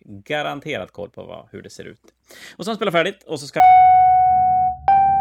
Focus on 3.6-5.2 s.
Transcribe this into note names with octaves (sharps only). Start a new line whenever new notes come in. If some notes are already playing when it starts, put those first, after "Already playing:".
Already playing: F#5
G5